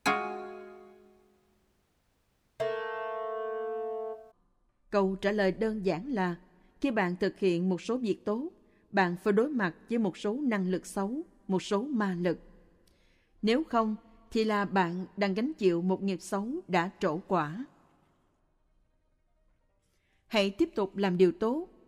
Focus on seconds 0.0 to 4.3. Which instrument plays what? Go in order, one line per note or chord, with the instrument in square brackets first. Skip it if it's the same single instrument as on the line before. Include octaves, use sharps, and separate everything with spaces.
[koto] G#3 F4 F#4 G#5
[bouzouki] A3 A#3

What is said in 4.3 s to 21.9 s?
Câu trả lời đơn giản là khi bạn thực hiện một số việc tốt bạn phải đối mặt với một số năng lực xấu một số ma lực nếu không thì là bạn đang gánh chịu một nghiệp xấu đã trổ quả Hãy tiếp tục làm điều tốt,